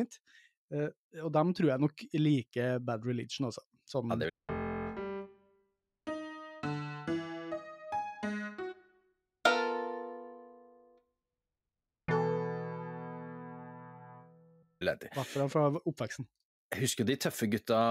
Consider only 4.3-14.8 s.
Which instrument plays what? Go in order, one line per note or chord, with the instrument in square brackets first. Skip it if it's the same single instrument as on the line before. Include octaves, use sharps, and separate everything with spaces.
[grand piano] F1
G3
[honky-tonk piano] D#4
D3
E3
D#5
G#5
G#3
F#4
[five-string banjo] B3 F4 A4 A#4
[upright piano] B2 A4 [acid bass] E3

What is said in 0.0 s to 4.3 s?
fint. Eh, og dem tror jeg nok liker Bad Religion også. Sånn, Ja, det